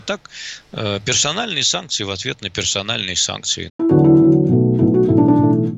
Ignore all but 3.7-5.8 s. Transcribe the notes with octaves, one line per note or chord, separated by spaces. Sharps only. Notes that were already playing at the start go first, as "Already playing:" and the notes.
E4
E2 D3 F#3 F#4
E4
E2 D3 F#3
B1 B2 A3
B1 B2 A3 E4
F#4
B1 A2 E3 A3 E4
D4
D4
B1 A2 E3 A3